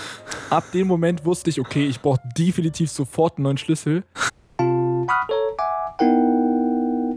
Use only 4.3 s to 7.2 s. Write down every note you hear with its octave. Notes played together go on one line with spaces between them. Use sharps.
C3 F4 F5 A5
F#5 B5 C#6 D#6 F6 F#6
A4 C#5 A#5
E5 F#5 G#5 D6
B3 D#4 E4 A#4 F#5 G5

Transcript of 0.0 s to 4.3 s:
Ab dem Moment wusste ich, okay, ich brauche definitiv sofort einen neuen Schlüssel,